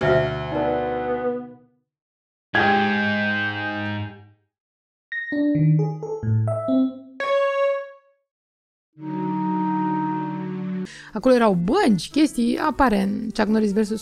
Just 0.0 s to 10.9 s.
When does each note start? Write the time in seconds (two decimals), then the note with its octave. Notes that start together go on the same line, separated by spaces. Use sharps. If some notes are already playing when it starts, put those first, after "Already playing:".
0.01 D2 B2 D3 C5 E5 F5 F6
0.52 B3 D#4 A#4 D5
2.55 G#2 G4 G#4 G6 G#6
5.12 A#6
5.32 D4
5.55 D#3
5.79 G#4
6.03 A4
6.23 A2
6.48 E5
6.68 C4
7.20 C#5
8.95 D3 F#3 D#4